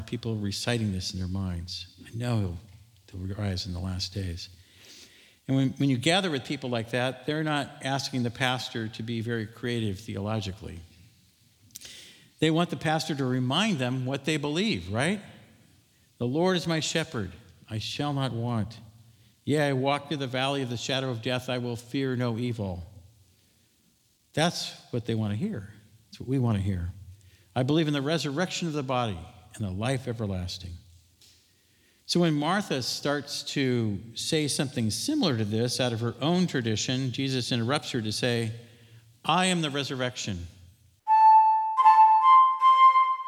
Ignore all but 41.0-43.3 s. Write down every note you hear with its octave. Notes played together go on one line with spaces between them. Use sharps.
A5
C6
A5
C6
C6